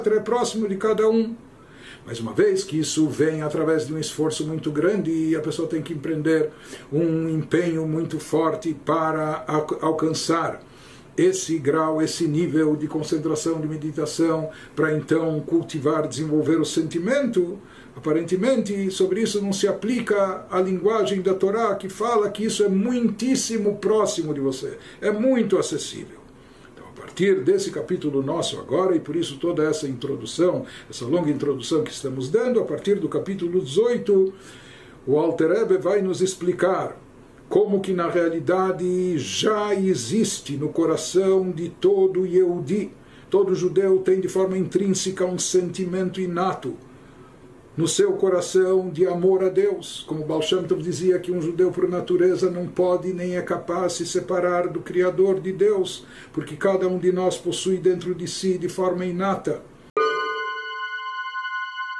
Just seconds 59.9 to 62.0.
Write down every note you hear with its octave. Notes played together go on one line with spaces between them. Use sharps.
A4 C6 F#6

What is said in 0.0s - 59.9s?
É próximo de cada um. Mas uma vez que isso vem através de um esforço muito grande e a pessoa tem que empreender um empenho muito forte para alcançar esse grau, esse nível de concentração, de meditação, para então cultivar, desenvolver o sentimento, aparentemente sobre isso não se aplica a linguagem da Torá que fala que isso é muitíssimo próximo de você, é muito acessível partir desse capítulo nosso agora, e por isso toda essa introdução, essa longa introdução que estamos dando, a partir do capítulo 18, o Alter Ebe vai nos explicar como que na realidade já existe no coração de todo Yehudi, todo judeu tem de forma intrínseca um sentimento inato no seu coração de amor a Deus. Como Baal Shem Tov dizia que um judeu por natureza não pode nem é capaz se separar do Criador de Deus, porque cada um de nós possui dentro de si, de forma inata,